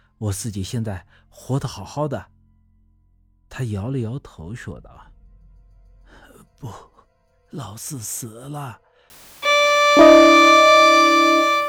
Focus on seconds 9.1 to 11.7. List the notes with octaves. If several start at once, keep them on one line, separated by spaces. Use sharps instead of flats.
D5
D4 E4 D#5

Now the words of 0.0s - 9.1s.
我自己现在活得好好的。他摇了摇头说道：“不，老四死了，